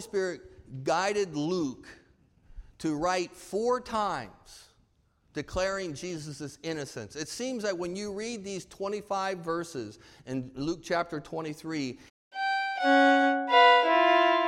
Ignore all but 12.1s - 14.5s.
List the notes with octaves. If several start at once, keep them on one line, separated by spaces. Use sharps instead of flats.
G5
C#4 F#5
B4 F5
E4 F4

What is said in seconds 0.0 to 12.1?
Spirit guided Luke to write four times declaring Jesus' innocence. It seems that when you read these 25 verses in Luke chapter 23,